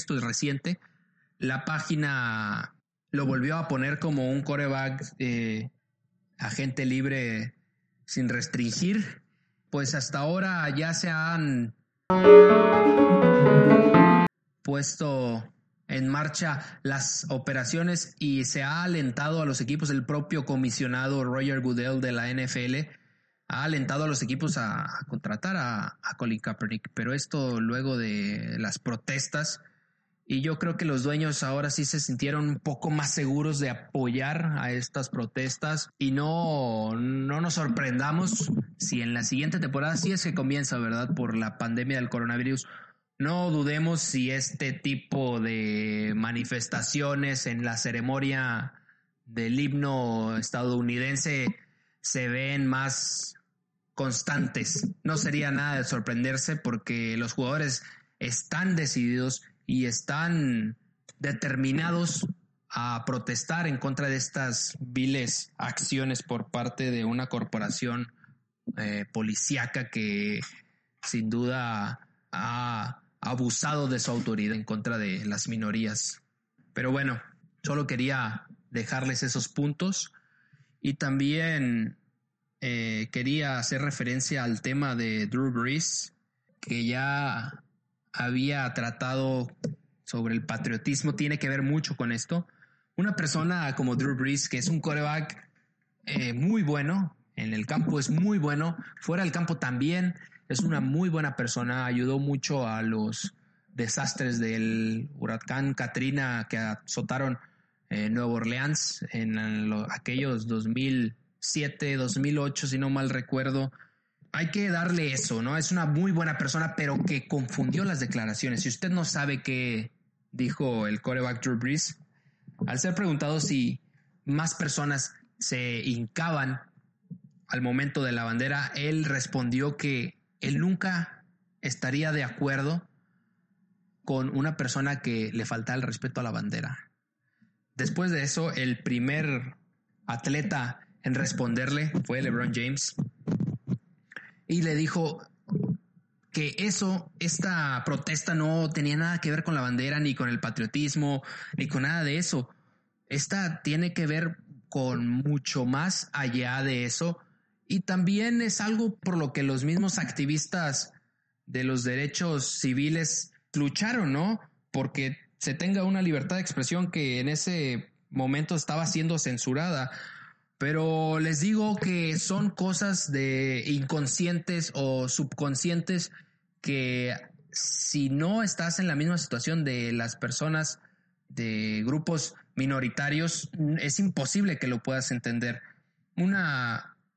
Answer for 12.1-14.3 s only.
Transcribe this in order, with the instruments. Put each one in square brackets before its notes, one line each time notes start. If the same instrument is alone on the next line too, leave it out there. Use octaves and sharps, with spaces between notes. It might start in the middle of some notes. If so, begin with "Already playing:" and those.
Already playing: [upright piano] F#3
[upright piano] D4 [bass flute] G#4
[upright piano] A3
G#4
[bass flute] D4
[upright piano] C#4 [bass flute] D4
[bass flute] F#3
[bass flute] F3 [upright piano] B3
[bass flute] D3
[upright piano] G#3
[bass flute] D3
D4
[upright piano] A3 [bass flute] C#4
[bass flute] D4
[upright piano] F3 [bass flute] C#4
[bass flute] B3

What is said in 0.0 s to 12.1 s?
esto es reciente, la página lo volvió a poner como un coreback eh, agente libre sin restringir. Pues hasta ahora ya se han